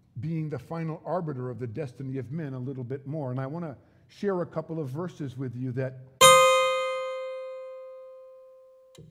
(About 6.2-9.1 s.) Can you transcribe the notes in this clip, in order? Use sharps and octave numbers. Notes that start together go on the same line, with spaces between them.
C5 D#6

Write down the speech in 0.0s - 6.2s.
being the final arbiter of the destiny of men a little bit more. And I want to share a couple of verses with you that